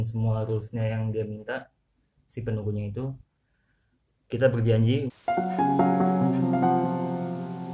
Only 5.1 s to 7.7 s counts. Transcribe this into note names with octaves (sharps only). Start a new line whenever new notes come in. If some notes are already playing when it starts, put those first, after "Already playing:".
F5
F#3 F#5
C#3 G#5
F#3 F5
F#3
C3
F3
F5
F3 F#5
F3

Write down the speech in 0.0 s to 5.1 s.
semua rulesnya yang dia minta. Si penunggunya itu. Kita berjanji